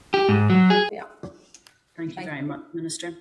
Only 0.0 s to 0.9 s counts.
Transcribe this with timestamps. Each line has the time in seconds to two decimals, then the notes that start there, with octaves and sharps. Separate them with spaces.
0.14 G4
0.29 G#2
0.50 F#3
0.70 G#4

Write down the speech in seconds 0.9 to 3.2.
Yeah. Thank you Thank very you. much, Minister.